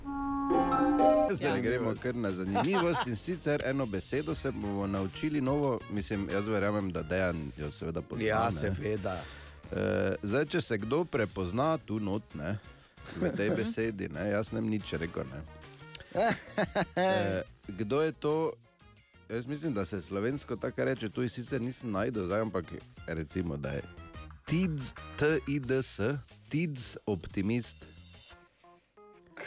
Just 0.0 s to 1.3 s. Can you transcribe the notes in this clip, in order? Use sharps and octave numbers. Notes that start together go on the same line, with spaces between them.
C#4
F3 C4
D4 E6
C4 D#5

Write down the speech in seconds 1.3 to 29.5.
zdaj gremo kar na zanimivost in sicer eno besedo se bomo naučili novo, mislim, jaz verjamem, da dejan jo seveda pozna. Ja, seveda. E, zdaj, če se kdo prepozna tu not, ne, v tej besedi, ne, jaz ne bom nič rekel. Ne. E, kdo je to? Jaz mislim, da se slovensko tako reče, tu sicer nisem najdel, zdaj, ampak recimo, da je TIDS, TIDS, TIDS optimist.